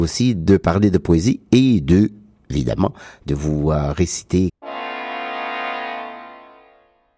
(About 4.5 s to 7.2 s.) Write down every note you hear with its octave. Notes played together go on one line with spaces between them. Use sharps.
A2 A3 B3 C#4 F4 D#5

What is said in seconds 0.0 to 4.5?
aussi de parler de poésie et de évidemment, de vous euh, réciter